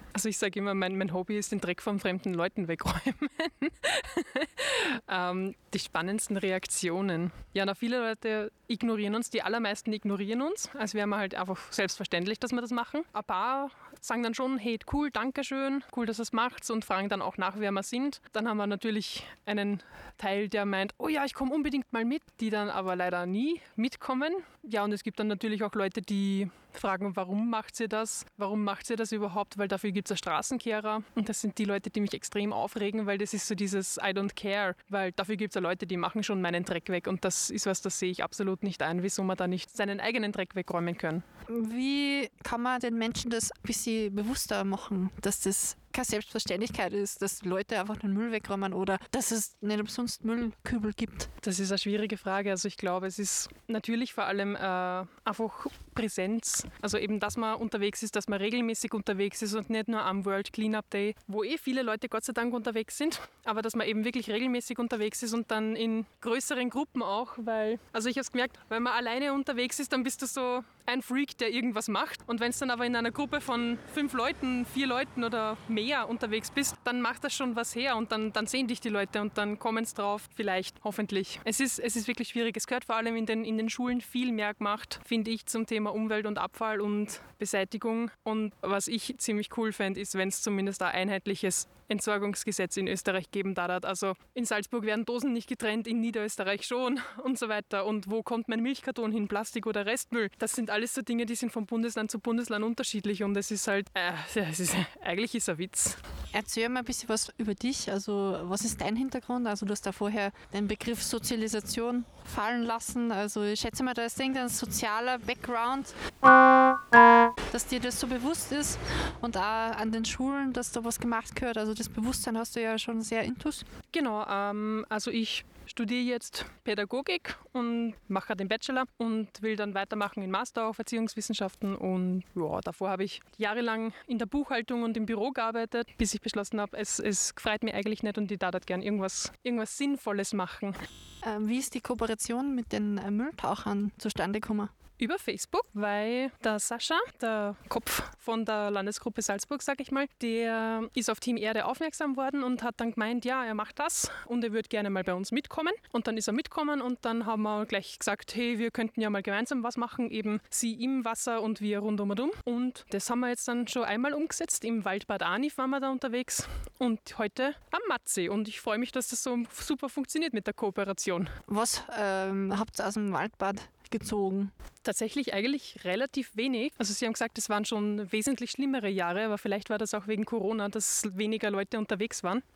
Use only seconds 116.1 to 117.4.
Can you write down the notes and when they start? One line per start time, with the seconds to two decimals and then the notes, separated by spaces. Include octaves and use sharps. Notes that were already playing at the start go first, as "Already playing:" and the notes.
116.24 C4 C#6 D6 F#6
116.93 A#3 B5 G#6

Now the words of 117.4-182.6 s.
dass dir das so bewusst ist und auch an den Schulen, dass da was gemacht gehört. Also das Bewusstsein hast du ja schon sehr intus. Genau, ähm, also ich studiere jetzt Pädagogik und mache den Bachelor und will dann weitermachen in Master auf Erziehungswissenschaften. Und ja, davor habe ich jahrelang in der Buchhaltung und im Büro gearbeitet, bis ich beschlossen habe, es, es gefreut mir eigentlich nicht und ich da gern irgendwas, irgendwas Sinnvolles machen. Ähm, wie ist die Kooperation mit den äh, Mülltauchern zustande gekommen? Über Facebook, weil der Sascha, der Kopf von der Landesgruppe Salzburg, sag ich mal, der ist auf Team Erde aufmerksam worden und hat dann gemeint, ja, er macht das und er würde gerne mal bei uns mitkommen. Und dann ist er mitkommen und dann haben wir gleich gesagt, hey, wir könnten ja mal gemeinsam was machen, eben sie im Wasser und wir rundum und um. Und das haben wir jetzt dann schon einmal umgesetzt. Im Waldbad Anif waren wir da unterwegs und heute am Matsee. Und ich freue mich, dass das so super funktioniert mit der Kooperation. Was ähm, habt ihr aus dem Waldbad gezogen? Tatsächlich eigentlich relativ wenig. Also Sie haben gesagt, es waren schon wesentlich schlimmere Jahre, aber vielleicht war das auch wegen Corona, dass weniger Leute unterwegs waren.